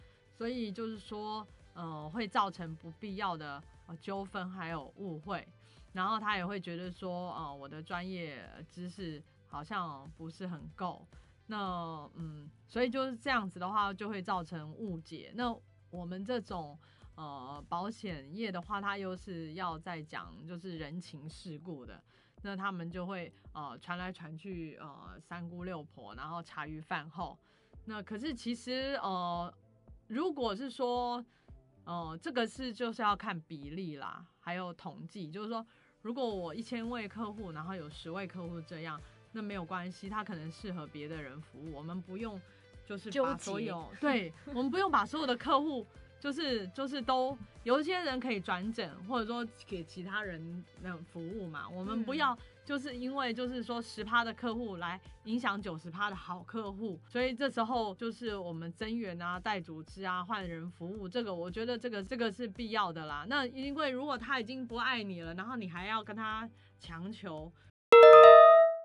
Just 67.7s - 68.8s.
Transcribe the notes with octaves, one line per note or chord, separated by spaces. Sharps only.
A#4
D#5
D#6
E5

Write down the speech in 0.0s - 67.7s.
所以就是说，呃，会造成不必要的呃纠纷还有误会，然后他也会觉得说，呃，我的专业知识好像不是很够，那嗯，所以就是这样子的话，就会造成误解。那我们这种。呃，保险业的话，它又是要在讲就是人情世故的，那他们就会呃传来传去，呃三姑六婆，然后茶余饭后。那可是其实呃，如果是说呃这个是就是要看比例啦，还有统计，就是说如果我一千位客户，然后有十位客户这样，那没有关系，他可能适合别的人服务，我们不用就是把所有对，我们不用把所有的客户。就是就是都有一些人可以转诊，或者说给其他人那种服务嘛。我们不嗯要就是因为就是说十趴的客户来影响九十趴的好客户，所以这时候就是我们增援啊、带组织啊、换人服务，这个我觉得这个这个是必要的啦。那因为如果他已经不爱你了，然后你还要跟他强求，